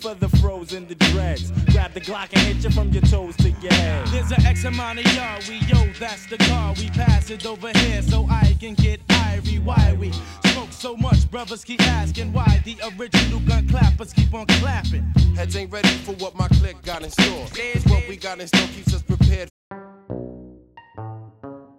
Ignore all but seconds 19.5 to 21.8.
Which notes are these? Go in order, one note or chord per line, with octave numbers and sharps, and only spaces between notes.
G3
B1
A#5
A2
C#3